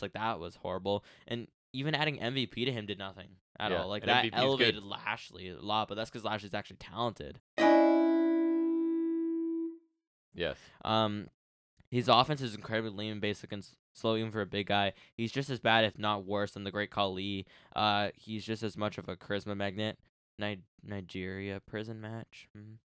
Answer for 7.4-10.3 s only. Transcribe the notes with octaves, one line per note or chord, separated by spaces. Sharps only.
C#4 D4 E4 D#5